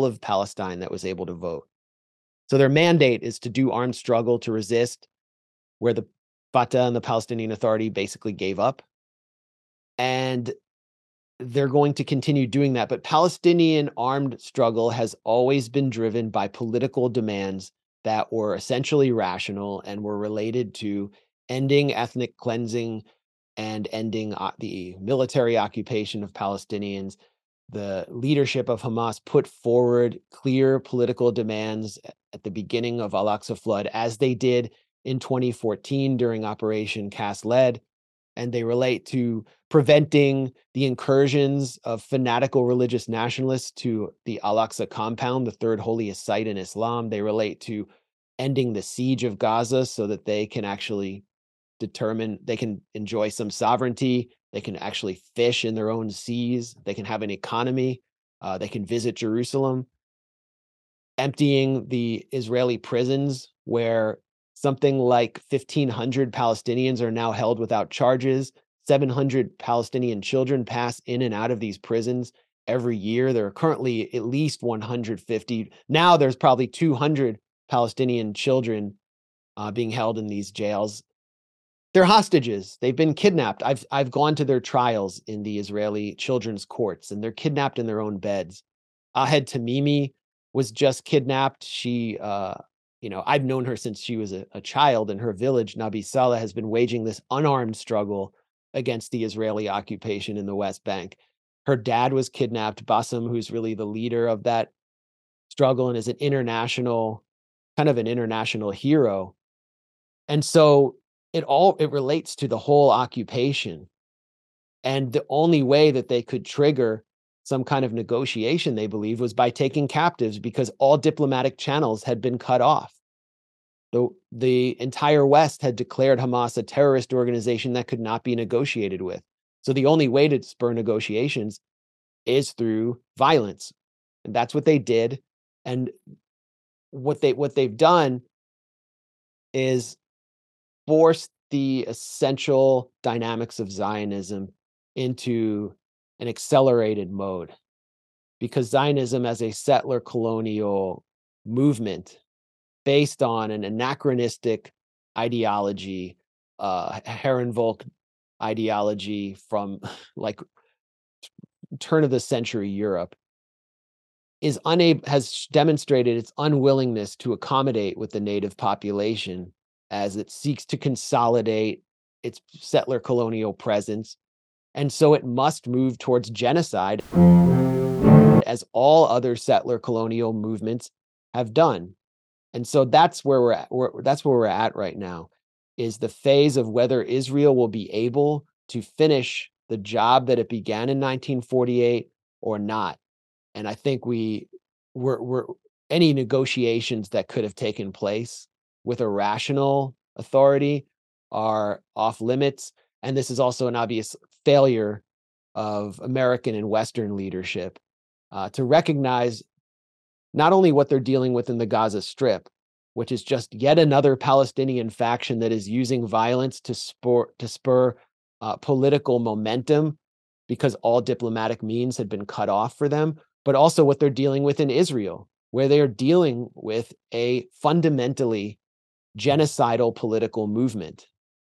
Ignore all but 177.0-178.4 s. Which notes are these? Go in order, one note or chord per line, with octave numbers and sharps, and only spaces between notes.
F2 F3
C3
A#1 A2 D3 D#3 F3 A3